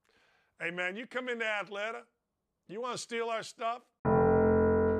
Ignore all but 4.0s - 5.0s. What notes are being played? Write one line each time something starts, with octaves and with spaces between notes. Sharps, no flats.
F1